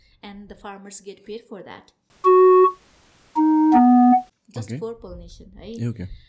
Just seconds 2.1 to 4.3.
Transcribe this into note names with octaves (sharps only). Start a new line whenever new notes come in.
F#4
D#4
B3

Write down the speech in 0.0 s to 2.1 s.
and the farmers get paid for that